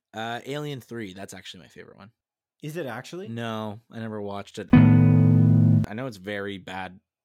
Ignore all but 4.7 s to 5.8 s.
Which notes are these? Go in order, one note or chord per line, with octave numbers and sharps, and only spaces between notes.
A2 D#3 B3